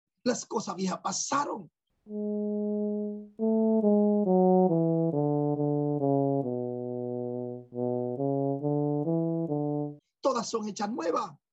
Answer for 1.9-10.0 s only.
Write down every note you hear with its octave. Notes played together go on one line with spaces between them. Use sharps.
G#3
A3
G#3
F#3
E3
D3
D3
C#3
B2
B2
C#3
D3
E3
D3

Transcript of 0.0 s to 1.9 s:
Las cosas viejas pasaron,